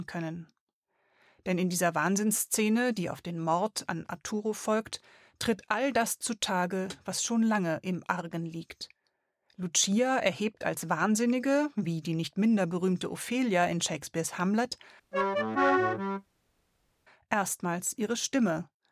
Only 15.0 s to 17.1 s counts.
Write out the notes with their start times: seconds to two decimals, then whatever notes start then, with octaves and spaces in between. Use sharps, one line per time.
15.14 G3 C#5
15.35 A2 D5
15.55 C#4 F#4
15.76 A2
15.97 G3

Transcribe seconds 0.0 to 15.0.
können. Denn in dieser Wahnsinnsszene, die auf den Mord an Arturo folgt, tritt all das zutage, was schon lange im Argen liegt. Lucia erhebt als Wahnsinnige, wie die nicht minder berühmte Ophelia in Shakespeares Hamlet,